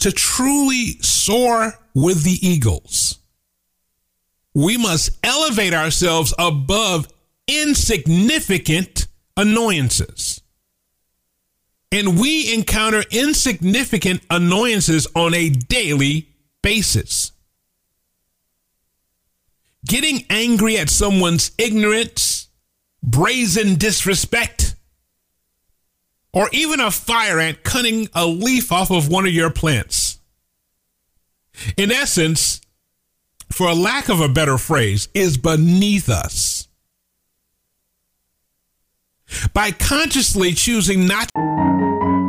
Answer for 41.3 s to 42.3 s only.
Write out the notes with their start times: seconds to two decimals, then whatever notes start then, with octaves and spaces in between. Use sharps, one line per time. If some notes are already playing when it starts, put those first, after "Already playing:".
41.36 D#3 A5
41.57 F#2 A#5
41.79 G#3 A#5
42.01 F#2 B5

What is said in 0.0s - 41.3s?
to truly soar with the eagles, we must elevate ourselves above insignificant annoyances. And we encounter insignificant annoyances on a daily basis. Getting angry at someone's ignorance, brazen disrespect, or even a fire ant cutting a leaf off of one of your plants. In essence, for a lack of a better phrase, is beneath us. By consciously choosing not